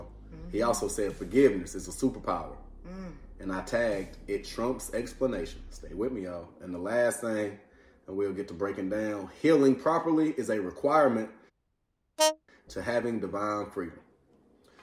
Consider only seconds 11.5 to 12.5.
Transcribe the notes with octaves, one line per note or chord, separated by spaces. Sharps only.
D#4